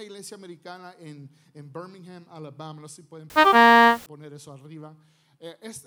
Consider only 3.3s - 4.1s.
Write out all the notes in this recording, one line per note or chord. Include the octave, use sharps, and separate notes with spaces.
D#4
G4
A#3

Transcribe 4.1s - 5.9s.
poner eso arriba. Eh,